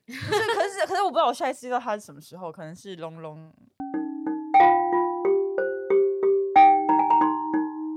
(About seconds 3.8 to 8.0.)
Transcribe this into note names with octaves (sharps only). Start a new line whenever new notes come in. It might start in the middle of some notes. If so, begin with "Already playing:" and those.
Already playing: C#4
D#4
D#4
G5
F4 F5
F4
G4
C5
G4
G4
D#4 G5
D#4 A#5
G#5
A#5
D#4 C6
D#4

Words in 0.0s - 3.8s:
可是，可是，可是，我不知道我下一次遇到他是什么时候，可能是龙龙，